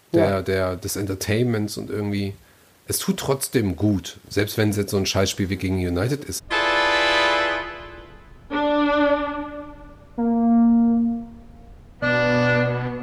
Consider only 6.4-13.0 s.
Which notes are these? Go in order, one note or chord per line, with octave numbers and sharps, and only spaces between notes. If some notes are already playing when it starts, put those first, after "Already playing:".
E4 F4 G#4 A4 B4 D5
D4
A#3
B2 B3 D4 D5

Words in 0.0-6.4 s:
der, ja. der, des Entertainments und irgendwie es tut trotzdem gut, selbst wenn es jetzt so ein Scheißspiel wie gegen United ist.